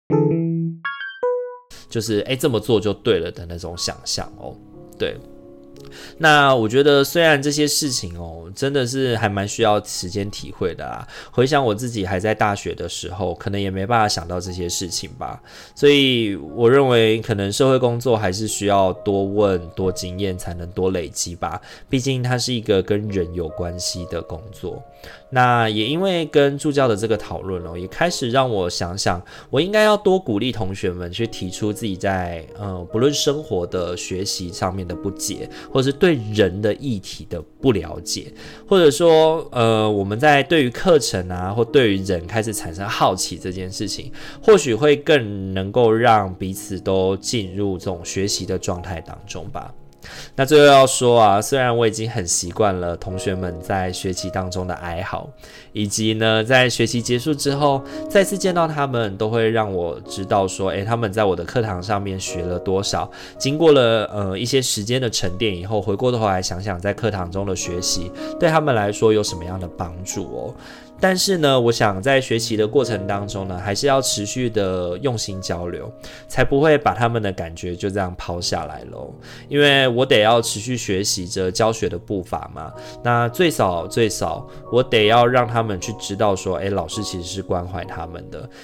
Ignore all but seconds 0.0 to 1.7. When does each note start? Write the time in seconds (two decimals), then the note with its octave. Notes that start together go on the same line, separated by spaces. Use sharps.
0.10 D3 E3 G#4 A4
0.31 E3
0.85 C#6 F6 G#6
1.00 G6
1.23 B4